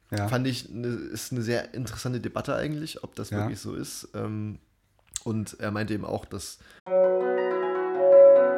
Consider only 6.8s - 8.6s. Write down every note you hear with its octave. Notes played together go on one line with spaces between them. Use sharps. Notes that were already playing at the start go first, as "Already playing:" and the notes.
F#3
B4
B3
A#5
E4
G#5
F#4
C#3
E4
B3